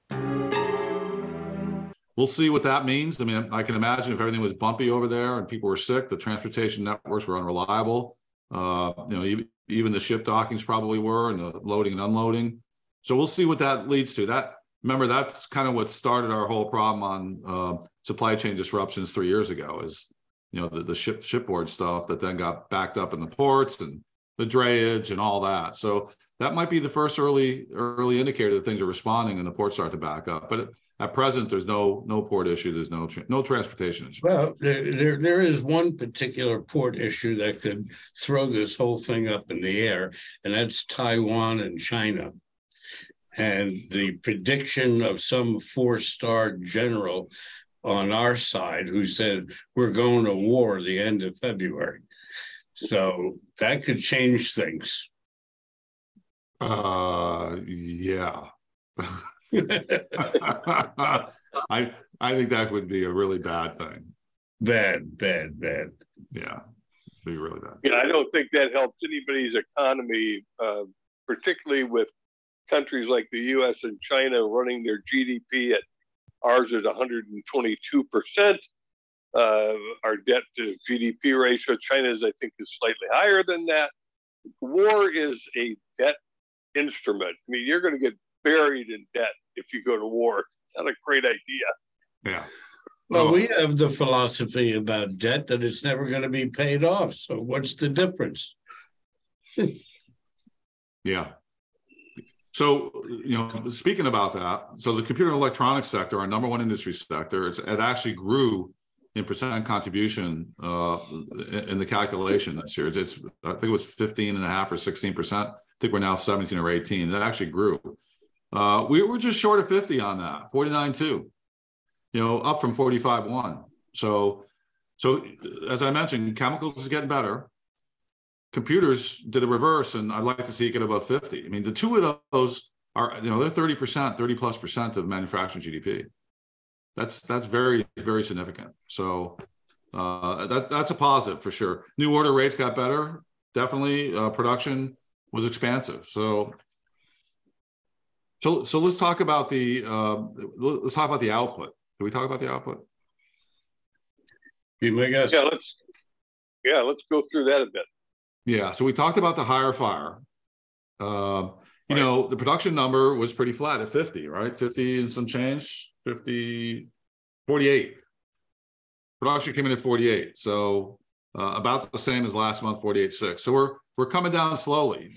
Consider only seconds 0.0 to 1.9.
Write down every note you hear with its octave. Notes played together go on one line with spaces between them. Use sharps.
C2 F#2 C#4 G4 G#4
F#3 E4 G#4 A5 A#5 C6
E2 G3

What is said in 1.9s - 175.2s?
we'll see what that means. I mean, I can imagine if everything was bumpy over there and people were sick, the transportation networks were unreliable. Uh, you know, even, even the ship dockings probably were, and the loading and unloading. So we'll see what that leads to. That remember, that's kind of what started our whole problem on uh, supply chain disruptions three years ago. Is you know the, the ship shipboard stuff that then got backed up in the ports and the drayage and all that. So that might be the first early early indicator that things are responding and the ports start to back up. But at present, there's no no port issue. There's no no transportation issue. Well, there, there there is one particular port issue that could throw this whole thing up in the air, and that's Taiwan and China. And the prediction of some four star general on our side who said we're going to war the end of February. So that could change things. Uh, yeah. I I think that would be a really bad thing. Bad, bad, bad. Yeah, be really bad. Yeah, I don't think that helps anybody's economy, uh, particularly with countries like the U.S. and China running their GDP at Ours is 122%. Uh, our debt to GDP ratio, China's, I think, is slightly higher than that. War is a debt instrument. I mean, you're going to get buried in debt if you go to war. It's not a great idea. Yeah. Well, we have the philosophy about debt that it's never going to be paid off. So, what's the difference? yeah. So, you know, speaking about that, so the computer and electronics sector, our number one industry sector, it actually grew in percent contribution uh, in the calculation this year. It's, I think it was 15 and a half or 16%. I think we're now 17 or 18. That actually grew. Uh, we were just short of 50 on that, 49.2, you know, up from 45.1. So, so as I mentioned, chemicals is getting better computers did a reverse, and I'd like to see it get above 50. I mean, the two of those are, you know, they're 30%, 30 plus percent of manufacturing GDP. That's that's very, very significant. So uh, that that's a positive for sure. New order rates got better. Definitely, uh, production was expansive. So So, so let's talk about the uh, let's talk about the output. Can we talk about the output? Be my guest. Yeah, let's yeah, let's go through that a bit. Yeah, so we talked about the higher fire. Uh, you right. know, the production number was pretty flat at 50, right? 50 and some change, 50, 48. Production came in at 48. So uh, about the same as last month, 48.6. So we're we're coming down slowly.